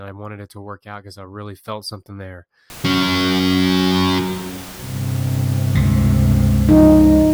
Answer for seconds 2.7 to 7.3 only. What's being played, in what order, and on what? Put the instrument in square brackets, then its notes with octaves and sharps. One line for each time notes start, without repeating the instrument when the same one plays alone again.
[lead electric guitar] F#3 C#4
[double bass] G1 C3
[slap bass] C#2 D3
[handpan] F3 D#4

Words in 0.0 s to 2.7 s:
I wanted it to work out because I really felt something there.